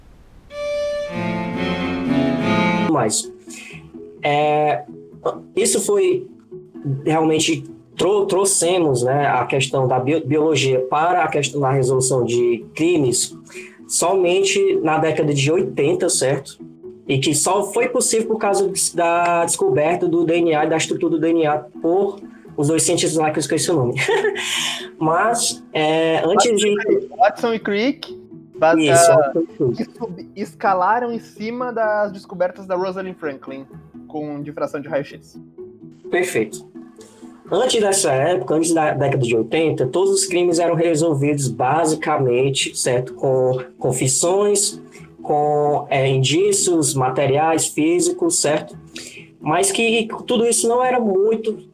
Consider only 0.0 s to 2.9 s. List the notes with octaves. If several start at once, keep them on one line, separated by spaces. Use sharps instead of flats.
D5
A2 F3
F2 F#3
E2 C#3 E3
A2 F3 G#3